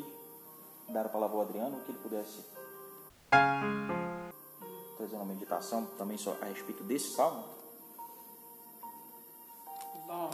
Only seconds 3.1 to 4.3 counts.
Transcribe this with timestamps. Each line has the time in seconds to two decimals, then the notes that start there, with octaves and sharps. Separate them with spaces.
3.32 C#3 F5 G#5
3.61 G#3
3.89 F3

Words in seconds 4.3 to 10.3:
trazer uma meditação também a respeito desse salmo. Bom,